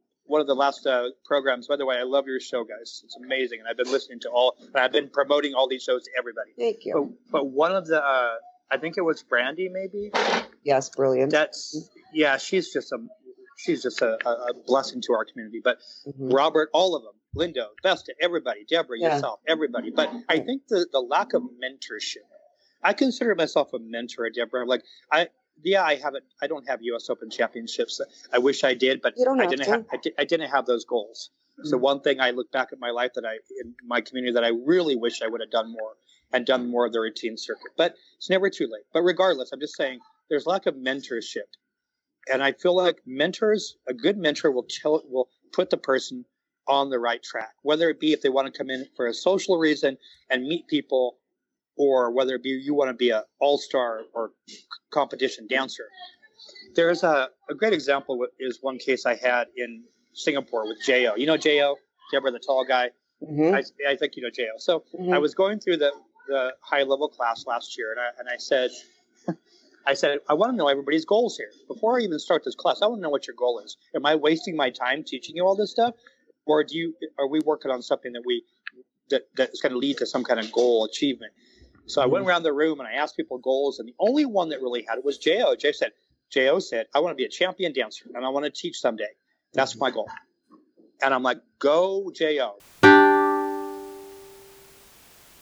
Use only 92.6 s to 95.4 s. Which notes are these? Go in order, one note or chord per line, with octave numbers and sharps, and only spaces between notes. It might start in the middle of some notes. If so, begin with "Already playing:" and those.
D4 G4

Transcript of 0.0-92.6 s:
one of the last uh, programs. By the way, I love your show, guys. It's amazing, and I've been listening to all. And I've been promoting all these shows to everybody. Thank you. But, but one of the, uh, I think it was Brandy, maybe. Yes, brilliant. That's yeah. She's just a she's just a, a blessing to our community. But mm-hmm. Robert, all of them, Lindo, Vesta, everybody, Deborah, yeah. yourself, everybody. But I think the the lack of mentorship I consider myself a mentor, Deborah. Like I, yeah, I haven't. I don't have U.S. Open championships. I wish I did, but I didn't. have, I, I, didn't have those goals. Mm-hmm. So one thing I look back at my life that I in my community that I really wish I would have done more and done more of the routine circuit. But it's never too late. But regardless, I'm just saying there's lack of mentorship, and I feel like mentors, a good mentor will tell will put the person on the right track, whether it be if they want to come in for a social reason and meet people or whether it be you want to be an all-star or competition dancer. There's a, a great example is one case I had in Singapore with Jo. You know Jo, Deborah, the tall guy. Mm-hmm. I, I, think you know Jo. So mm-hmm. I was going through the the high level class last year, and I and I said. I said, I want to know everybody's goals here. Before I even start this class, I want to know what your goal is. Am I wasting my time teaching you all this stuff? Or do you are we working on something that we that that's going to lead to some kind of goal achievement? So I went mm-hmm. around the room and I asked people goals, and the only one that really had it was Jo. Jo said, Jo said, I want to be a champion dancer and I want to teach someday. That's my goal. And I'm like, go Jo.